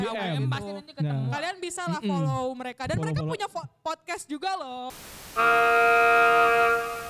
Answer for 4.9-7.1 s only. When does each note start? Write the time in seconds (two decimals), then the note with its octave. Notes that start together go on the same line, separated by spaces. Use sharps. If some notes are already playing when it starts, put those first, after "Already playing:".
5.38 A#3 D#6